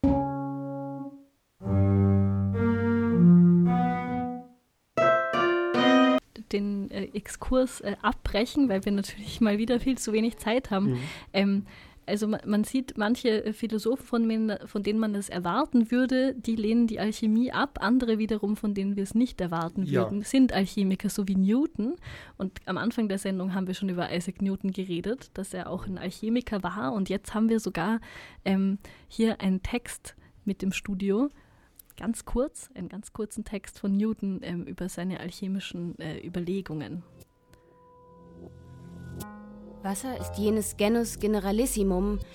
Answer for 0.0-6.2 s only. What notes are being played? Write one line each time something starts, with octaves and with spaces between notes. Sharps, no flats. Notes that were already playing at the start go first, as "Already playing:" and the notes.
C#4
G2
A#3
F3
B3
C5 E5
F4 D5
B3 C4 D#5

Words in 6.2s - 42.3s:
den Exkurs äh, abbrechen, weil wir natürlich mal wieder viel zu wenig Zeit haben. Mhm. Ähm, also man, sieht manche äh, Philosophen, von, von, denen man es erwarten würde, die lehnen die Alchemie ab. Andere wiederum, von denen wir es nicht erwarten ja. würden, sind Alchemiker, so wie Newton. Und am Anfang der Sendung haben wir schon über Isaac Newton geredet, dass er auch ein Alchemiker war. Und jetzt haben wir sogar ähm, hier einen Text mit dem Studio, ganz kurz, einen ganz kurzen Text von Newton ähm, über seine alchemischen äh, Überlegungen. Wasser ist jenes Genus Generalissimum